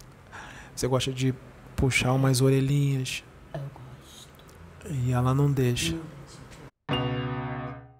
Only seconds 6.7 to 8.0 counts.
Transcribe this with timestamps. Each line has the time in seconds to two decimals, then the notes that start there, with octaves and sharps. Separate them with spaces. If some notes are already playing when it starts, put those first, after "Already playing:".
6.89 C#2 B2 F7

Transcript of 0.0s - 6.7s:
Você gosta de puxar umas orelhinhas Eu gosto. e ela não deixa. Não deixa.